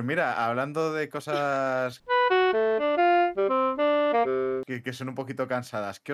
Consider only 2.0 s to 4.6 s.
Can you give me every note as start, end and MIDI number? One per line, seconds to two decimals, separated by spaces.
2.09 2.28 71
2.30 2.49 66
2.53 2.77 57
2.79 2.92 62
2.97 3.26 65
3.37 3.44 55
3.49 3.72 60
3.78 4.09 62
4.13 4.25 58
4.25 4.60 48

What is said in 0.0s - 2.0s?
mira, hablando de cosas